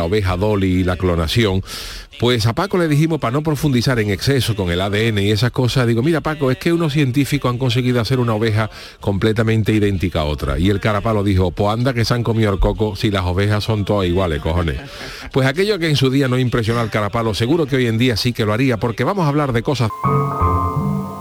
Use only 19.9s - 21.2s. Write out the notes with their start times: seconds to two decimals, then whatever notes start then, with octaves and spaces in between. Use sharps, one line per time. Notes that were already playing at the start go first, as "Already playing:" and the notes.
Already playing: C6
20.04 C#3 F#3 B3 C#6 D#6
20.31 D#6
20.40 F2 C6 D6
20.76 D3 G3